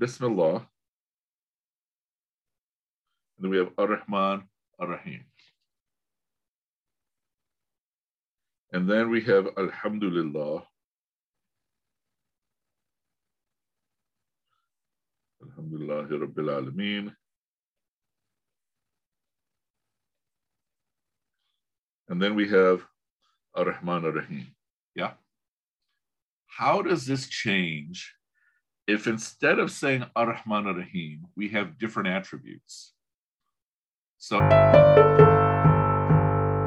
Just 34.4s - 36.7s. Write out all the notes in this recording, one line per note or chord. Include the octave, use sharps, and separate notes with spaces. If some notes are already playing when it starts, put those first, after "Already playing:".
Already playing: G1
E5
G1 D5
A4
G1 A4
G1
G1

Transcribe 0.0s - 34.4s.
Bismillah. And then we have Ar-Rahman, Ar-Rahim. And then we have Alhamdulillah. Alhamdulillah Rabbil Alameen. And then we have Ar-Rahman Ar-Rahim. Yeah. How does this change if instead of saying Ar-Rahman Ar-Rahim, we have different attributes? So